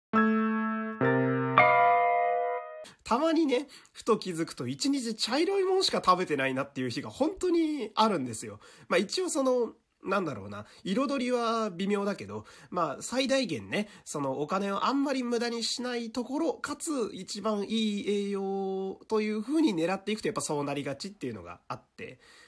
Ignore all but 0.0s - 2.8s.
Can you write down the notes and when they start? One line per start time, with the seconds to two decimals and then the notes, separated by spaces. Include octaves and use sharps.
0.13 A3 E6 G#6
1.01 C3 A#4 A6
1.58 B4 D#5 F5 D6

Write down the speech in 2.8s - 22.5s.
たまにね、ふと気づくと一日茶色いものしか食べてないなっていう日が本当にあるんですよ。まあ一応その、なんだろうな、彩りは微妙だけど、まあ、最大限ね、そのお金をあんまり無駄にしないところ、かつ一番いい栄養という風に狙っていくとやっぱそうなりがちっていうのがあって、